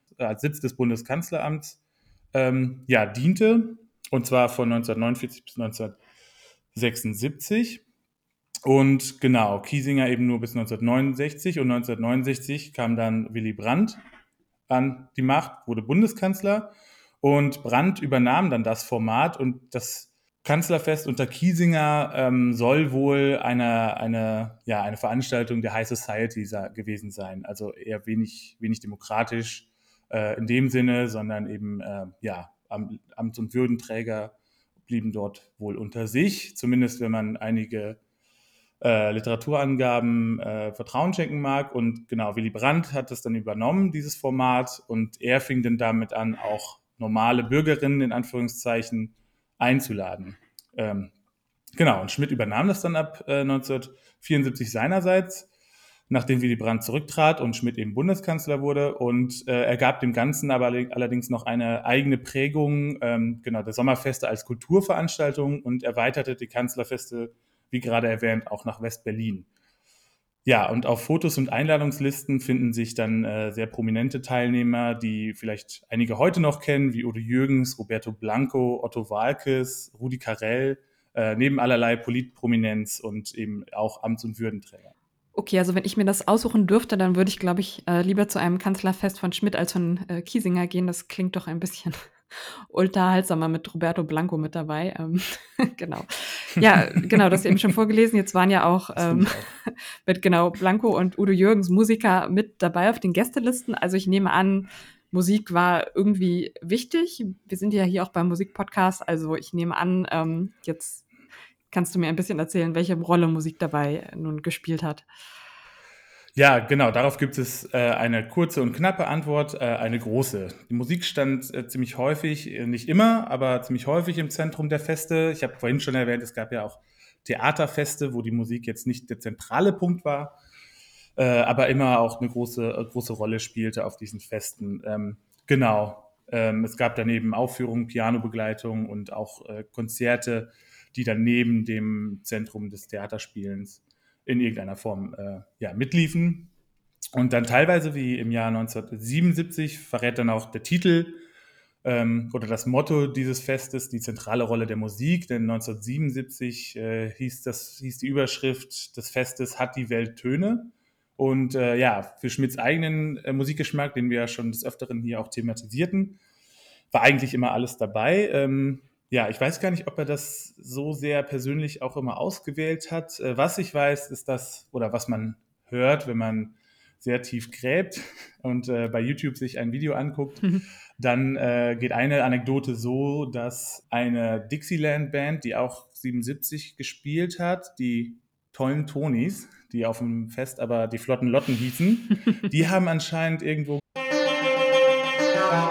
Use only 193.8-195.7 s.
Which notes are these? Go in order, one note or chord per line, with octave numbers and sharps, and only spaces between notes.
C4
D4
C4
C4
C4
C4
C4
C4
D4
F#3
E3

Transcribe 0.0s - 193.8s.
als Sitz des Bundeskanzleramts ähm, ja, diente, und zwar von 1949 bis 1976. Und genau, Kiesinger eben nur bis 1969 und 1969 kam dann Willy Brandt an die Macht, wurde Bundeskanzler. Und Brandt übernahm dann das Format. Und das Kanzlerfest unter Kiesinger ähm, soll wohl eine, eine, ja, eine Veranstaltung der High Society gewesen sein, also eher wenig, wenig demokratisch. äh, in dem Sinne, sondern eben äh, ja, Am Amts- und Würdenträger blieben dort wohl unter sich, zumindest wenn man einige äh, Literaturangaben äh, Vertrauen schenken mag. Und genau, Willy Brandt hat das dann übernommen, dieses Format, und er fing dann damit an, auch normale Bürgerinnen in Anführungszeichen einzuladen. Ähm, genau, und Schmidt übernahm das dann ab äh, 1974 seinerseits nachdem Willy Brandt zurücktrat und Schmidt eben Bundeskanzler wurde. Und äh, er gab dem Ganzen aber allerdings noch eine eigene Prägung, ähm, genau, der Sommerfeste als Kulturveranstaltung und erweiterte die Kanzlerfeste, wie gerade erwähnt, auch nach West-Berlin. Ja, und auf Fotos und Einladungslisten finden sich dann äh, sehr prominente Teilnehmer, die vielleicht einige heute noch kennen, wie Udo Jürgens, Roberto Blanco, Otto Walkes, Rudi Carell, äh, neben allerlei Politprominenz und eben auch Amts- und Würdenträger. Okay, also wenn ich mir das aussuchen dürfte, dann würde ich, glaube ich, äh, lieber zu einem Kanzlerfest von Schmidt als von äh, Kiesinger gehen. Das klingt doch ein bisschen unterhaltsamer mit Roberto Blanco mit dabei. Ähm, genau. Ja, genau, das eben schon vorgelesen. Jetzt waren ja auch, ähm, mit genau Blanco und Udo Jürgens Musiker mit dabei auf den Gästelisten. Also ich nehme an, Musik war irgendwie wichtig. Wir sind ja hier auch beim Musikpodcast, also ich nehme an, ähm, jetzt Kannst du mir ein bisschen erzählen, welche Rolle Musik dabei nun gespielt hat? Ja, genau. Darauf gibt es äh, eine kurze und knappe Antwort, äh, eine große. Die Musik stand äh, ziemlich häufig, äh, nicht immer, aber ziemlich häufig im Zentrum der Feste. Ich habe vorhin schon erwähnt, es gab ja auch Theaterfeste, wo die Musik jetzt nicht der zentrale Punkt war, äh, aber immer auch eine große, äh, große Rolle spielte auf diesen Festen. Ähm, genau. Ähm, es gab daneben Aufführungen, Pianobegleitung und auch Konzerte die dann neben dem Zentrum des Theaterspielens in irgendeiner Form äh, ja, mitliefen. Und dann teilweise, wie im Jahr 1977, verrät dann auch der Titel ähm, oder das Motto dieses Festes, die zentrale Rolle der Musik. Denn 1977 äh, hieß, das, hieß die Überschrift des Festes Hat die Welt Töne? Und äh, ja, für Schmidts eigenen äh, Musikgeschmack, den wir ja schon des Öfteren hier auch thematisierten, war eigentlich immer alles dabei. Ähm, ja, ich weiß gar nicht, ob er das so sehr persönlich auch immer ausgewählt hat. Äh, was ich weiß, ist das, oder was man hört, wenn man sehr tief gräbt und äh, bei YouTube sich ein Video anguckt, mhm. dann äh, geht eine Anekdote so, dass eine Dixieland-Band, die auch 77 gespielt hat, die tollen Tonis, die auf dem Fest aber die flotten Lotten hießen, die haben anscheinend irgendwo